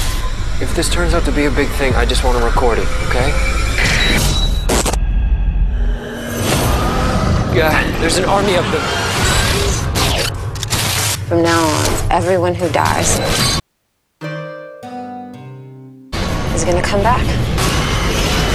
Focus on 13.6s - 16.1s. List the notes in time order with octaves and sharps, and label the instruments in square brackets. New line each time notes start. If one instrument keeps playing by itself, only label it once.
[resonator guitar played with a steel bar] D#3 C5 D5
[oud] G2 B3
C3